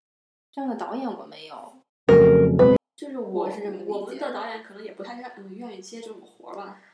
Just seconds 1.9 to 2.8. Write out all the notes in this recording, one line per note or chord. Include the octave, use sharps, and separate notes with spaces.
F2 C#3 F#3 A3 C#4 A#4
B2 G#3 C4 B4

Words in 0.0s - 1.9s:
这样的导演我没有，